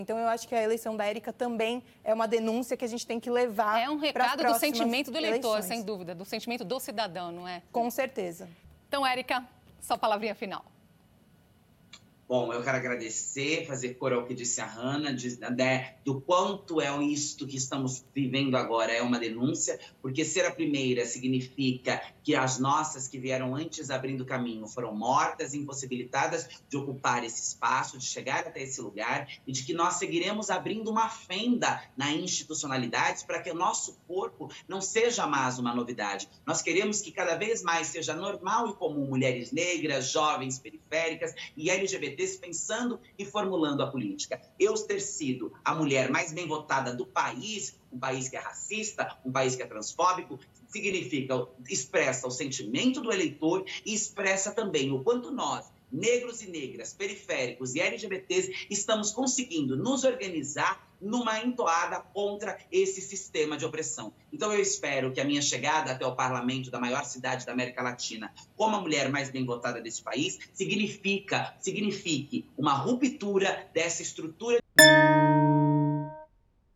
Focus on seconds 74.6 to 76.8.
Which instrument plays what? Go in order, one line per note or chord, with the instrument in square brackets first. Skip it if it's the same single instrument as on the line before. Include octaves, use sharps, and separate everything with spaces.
[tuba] D3 [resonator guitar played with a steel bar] D#4 [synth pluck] A6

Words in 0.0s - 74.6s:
Então, eu acho que a eleição da Érica também é uma denúncia que a gente tem que levar. É um recado do sentimento do eleitor, eleições. sem dúvida, do sentimento do cidadão, não é? Com certeza. Então, Érica, sua palavrinha final. Bom, eu quero agradecer, fazer cor ao que disse a Hanna, de, né, do quanto é isto que estamos vivendo agora, é uma denúncia, porque ser a primeira significa que as nossas que vieram antes abrindo caminho foram mortas, impossibilitadas de ocupar esse espaço, de chegar até esse lugar, e de que nós seguiremos abrindo uma fenda na institucionalidade para que o nosso corpo não seja mais uma novidade. Nós queremos que cada vez mais seja normal e comum mulheres negras, jovens, periféricas e LGBT pensando e formulando a política. Eu ter sido a mulher mais bem votada do país, um país que é racista, um país que é transfóbico, significa, expressa o sentimento do eleitor e expressa também o quanto nós, negros e negras, periféricos e LGBTs, estamos conseguindo nos organizar numa entoada contra esse sistema de opressão. Então eu espero que a minha chegada até o parlamento da maior cidade da América Latina, como a mulher mais bem votada desse país, significa, signifique uma ruptura dessa estrutura